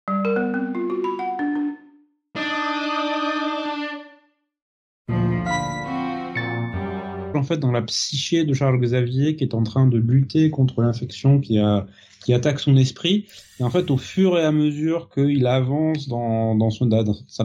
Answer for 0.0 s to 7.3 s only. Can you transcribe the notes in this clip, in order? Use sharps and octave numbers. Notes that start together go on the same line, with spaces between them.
G3
A#4
B3
C4
F4
F#4
B5
F#5
D4
D4
D4 D#4 D6 D#6
A1 D2 A#2 F3
A#2 D3 F5 B5 B6
F3 C4 F#4
A#2 A6 C#7
F#2 G3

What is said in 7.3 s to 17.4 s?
en fait dans la psyché de Charles Xavier qui est en train de lutter contre l'infection qui a qui attaque son esprit et en fait au fur et à mesure qu'il avance dans dans, son, dans sa